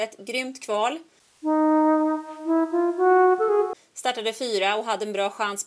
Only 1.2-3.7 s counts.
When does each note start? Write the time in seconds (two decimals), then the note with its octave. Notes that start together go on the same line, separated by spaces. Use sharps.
1.43 D#4
2.46 E4
2.72 F4
2.98 F#4
3.39 A4
3.49 G#4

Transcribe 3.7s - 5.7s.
startade fyra och hade en bra chans